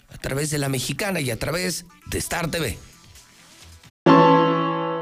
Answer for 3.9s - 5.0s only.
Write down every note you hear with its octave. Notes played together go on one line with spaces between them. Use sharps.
E3 C#4 A5 C6 C#6